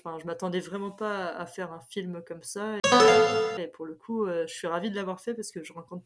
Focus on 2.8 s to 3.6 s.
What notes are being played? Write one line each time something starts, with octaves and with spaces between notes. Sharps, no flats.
C#5
B3
A4
F5